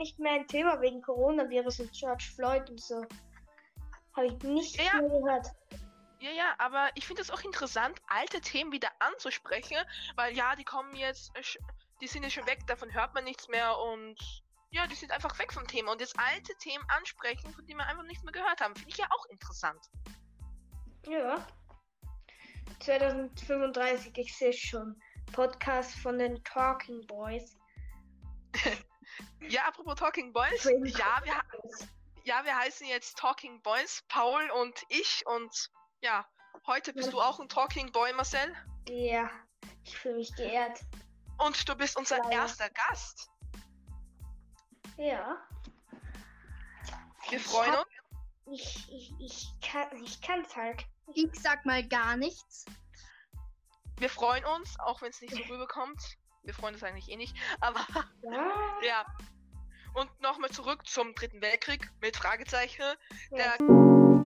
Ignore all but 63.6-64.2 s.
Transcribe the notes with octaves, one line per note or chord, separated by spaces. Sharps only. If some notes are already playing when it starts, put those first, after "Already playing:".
Already playing: D4
C#3 F#3 A#3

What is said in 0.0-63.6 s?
nicht mehr ein Thema wegen Coronavirus und George Floyd und so. Habe ich nicht Ja. mehr gehört. Ja, ja, aber ich finde es auch interessant, alte Themen wieder anzusprechen, weil ja, die kommen jetzt, äh, die sind ja schon weg, davon hört man nichts mehr und ja, die sind einfach weg vom Thema und jetzt alte Themen ansprechen, von denen wir einfach nichts mehr gehört haben, finde ich ja auch interessant. Ja. 2035, ich sehe schon. Podcast von den Talking Boys. Ja, apropos Talking Boys, ja, wir, ha- ja, wir heißen jetzt Talking Boys, Paul und ich und ja, heute bist du auch ein Talking Boy, Marcel, Ja, ich fühle mich geehrt. und du bist unser Leider. erster Gast. Ja. Wir Ich freuen hab- uns. Ich, ich, ich kann ich kann's halt. Ich sag mal gar nichts. Wir freuen uns, auch wenn es nicht so rüberkommt. Wir freuen uns eigentlich eh nicht. Aber Ja. ja. Und nochmal zurück zum Dritten Weltkrieg mit Fragezeichen. Der